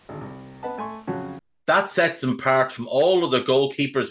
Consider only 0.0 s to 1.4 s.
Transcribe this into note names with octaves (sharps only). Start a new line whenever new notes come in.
G#1 D2
C2
B3 B4 D#5 F#5 A5
A3 G#5 C6 C#6
F2 C#3 F#3 F#4 C#5 A5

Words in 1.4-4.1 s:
That sets him apart from all other goalkeepers